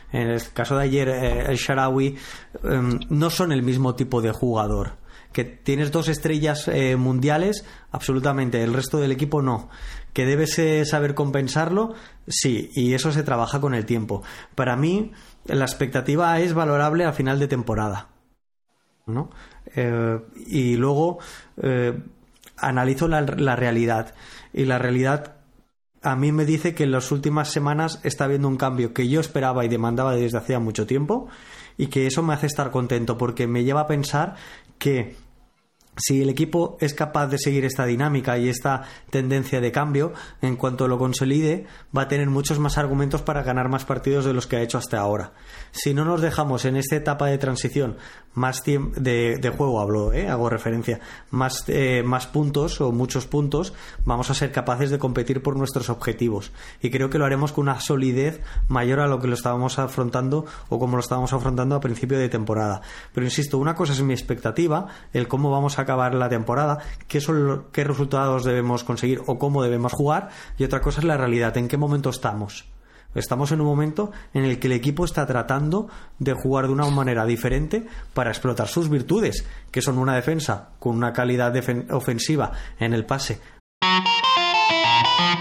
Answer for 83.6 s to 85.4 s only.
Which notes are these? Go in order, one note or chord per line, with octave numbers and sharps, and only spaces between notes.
F#3
A#4
C5
F4
A4
E4
A#2
B4
F3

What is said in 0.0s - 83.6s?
en el caso de ayer eh, el Sharawi em, no son el mismo tipo de jugador. Que tienes dos estrellas eh, mundiales absolutamente. El resto del equipo no. Que debes eh, saber compensarlo sí. Y eso se trabaja con el tiempo. Para mí la expectativa es valorable a final de temporada ¿no? y luego analizo la, la realidad. Y la realidad a mí me dice que en las últimas semanas está habiendo un cambio que yo esperaba y demandaba desde hacía mucho tiempo y que eso me hace estar contento porque me lleva a pensar que si el equipo es capaz de seguir esta dinámica y esta tendencia de cambio, en cuanto lo consolide, va a tener muchos más argumentos para ganar más partidos de los que ha hecho hasta ahora. Si no nos dejamos en esta etapa de transición más tiempo de, juego, hablo, ¿eh? hago referencia, más, eh, más puntos o muchos puntos, vamos a ser capaces de competir por nuestros objetivos. Y creo que lo haremos con una solidez mayor a lo que lo estábamos afrontando o como lo estábamos afrontando a principio de temporada. Pero insisto, una cosa es mi expectativa, el cómo vamos a acabar la temporada, qué, son, qué resultados debemos conseguir o cómo debemos jugar, y otra cosa es la realidad, en qué momento estamos. Estamos en un momento en el que el equipo está tratando de jugar de una manera diferente para explotar sus virtudes, que son una defensa con una calidad ofensiva en el pase